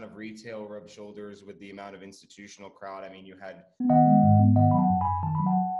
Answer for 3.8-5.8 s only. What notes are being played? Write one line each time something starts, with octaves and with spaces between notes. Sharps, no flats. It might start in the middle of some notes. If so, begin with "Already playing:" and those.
Already playing: B3
D#3 D#5 F#5
G#3
G#2
B3
D#3 D#5 F#5
F#3 B5
F#5 A5
F#2
G#5 B5
F#2
D#3 A5
F#3 B5
F#5 A5